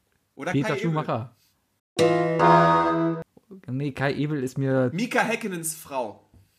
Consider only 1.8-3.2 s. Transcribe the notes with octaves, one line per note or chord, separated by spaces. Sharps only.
E3 F4 D#5
E2 F4 D#6
E4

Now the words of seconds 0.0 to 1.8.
Oder Peter Kai Ebel. Schumacher.